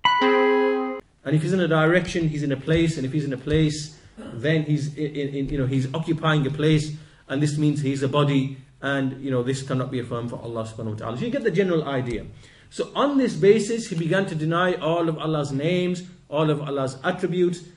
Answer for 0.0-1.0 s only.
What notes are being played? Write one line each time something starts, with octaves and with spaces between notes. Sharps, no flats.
B5 F#6
C4 G#4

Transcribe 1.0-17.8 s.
And if He's in a direction, He's in a place. And if He's in a place, then He's in, in, you know He's occupying a place, and this means He's a body. And you know this cannot be affirmed for Allah Subhanahu wa Taala. So you get the general idea. So on this basis, he began to deny all of Allah's names, all of Allah's attributes,